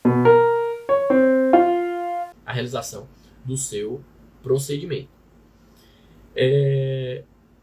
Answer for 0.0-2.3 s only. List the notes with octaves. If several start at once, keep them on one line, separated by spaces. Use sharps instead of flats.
B2
A#4
C#5
C4
F4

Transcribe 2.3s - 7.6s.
a realização do seu procedimento. É...